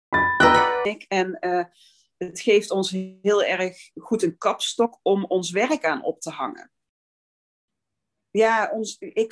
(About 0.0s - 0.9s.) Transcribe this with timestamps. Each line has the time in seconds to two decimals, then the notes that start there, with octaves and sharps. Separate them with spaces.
0.13 B5 A6
0.40 B4 D#5 G5 A#5 E6 F#6
0.54 D5 F#5 B5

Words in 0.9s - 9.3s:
ik. En uh, het geeft ons heel erg goed een kapstok om ons werk aan op te hangen ja, ons, ik